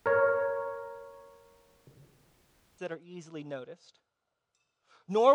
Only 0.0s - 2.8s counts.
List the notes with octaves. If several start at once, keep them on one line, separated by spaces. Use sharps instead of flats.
A#4 C#5